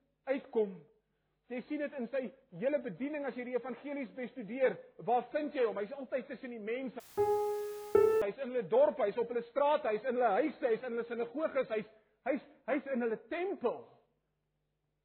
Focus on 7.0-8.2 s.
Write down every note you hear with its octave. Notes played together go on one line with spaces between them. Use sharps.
G#4
A4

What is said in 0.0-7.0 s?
uitkom. Jy sien dit in sy hele bediening as jy die evangelies bestudeer. Waar vind jy hom? Hy's altyd tussen die mense.